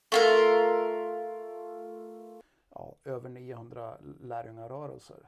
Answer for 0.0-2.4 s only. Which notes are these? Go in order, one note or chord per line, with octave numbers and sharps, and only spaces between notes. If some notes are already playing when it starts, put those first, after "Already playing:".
A3 F4 A#4